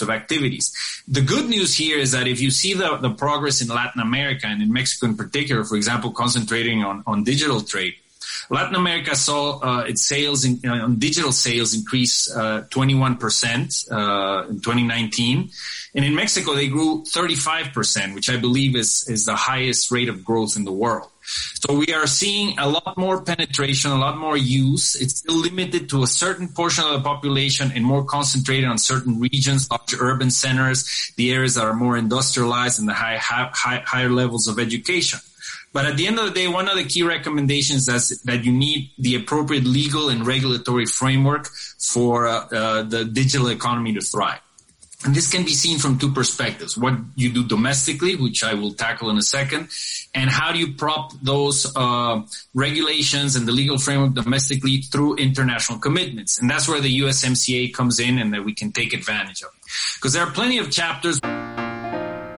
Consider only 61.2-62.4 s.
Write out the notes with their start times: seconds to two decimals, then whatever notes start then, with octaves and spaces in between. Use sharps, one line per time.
61.23 A#2 D4
61.57 A#2
61.84 F4
61.92 F3 D#4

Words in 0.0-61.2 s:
of activities. The good news here is that if you see the, the progress in Latin America and in Mexico in particular, for example, concentrating on, on digital trade, Latin America saw uh, its sales in, uh, digital sales increase uh, 21% uh, in 2019, and in Mexico they grew 35%, which I believe is is the highest rate of growth in the world. So we are seeing a lot more penetration, a lot more use. It's still limited to a certain portion of the population and more concentrated on certain regions, large urban centers, the areas that are more industrialized and the high, high, higher levels of education. But at the end of the day, one of the key recommendations is that you need the appropriate legal and regulatory framework for uh, uh, the digital economy to thrive. And this can be seen from two perspectives. What you do domestically, which I will tackle in a second, and how do you prop those uh, regulations and the legal framework domestically through international commitments. And that's where the USMCA comes in and that we can take advantage of. Because there are plenty of chapters,